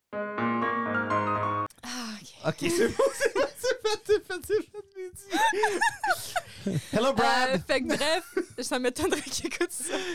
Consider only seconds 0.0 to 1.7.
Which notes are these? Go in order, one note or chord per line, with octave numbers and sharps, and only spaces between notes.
G#3
A#2
A#3 C#6
G#2
F6
G#2 C6
D#6
G#2
C#6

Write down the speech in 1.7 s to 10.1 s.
Ah, ok. OK, c'est bon, c'est bon, c'est fait, c'est fait, c'est dit. Hello, Brad. Euh, fait que bref, ça m'étonnerait qu'il écoute ça.